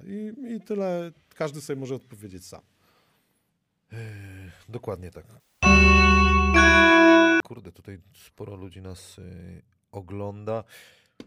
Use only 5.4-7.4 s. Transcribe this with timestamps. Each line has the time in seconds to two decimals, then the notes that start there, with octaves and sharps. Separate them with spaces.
5.63 D2 G3 F#4 E7
6.54 E4 F#4 F#6 G#6 D7